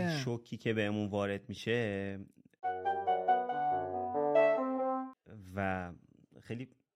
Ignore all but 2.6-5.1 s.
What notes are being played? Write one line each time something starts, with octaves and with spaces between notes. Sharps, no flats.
F#2 F#5
G3 G5
F#2 F#5
B3 F#5
D3 F#5
F#2
B3
D3
A3 E5
C4
C4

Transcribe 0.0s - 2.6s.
این شوکی که بهمون وارد میشه